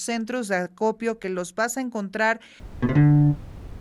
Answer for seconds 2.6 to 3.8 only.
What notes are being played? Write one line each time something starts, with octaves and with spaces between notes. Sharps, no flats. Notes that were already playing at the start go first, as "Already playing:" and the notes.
B2
C3
D3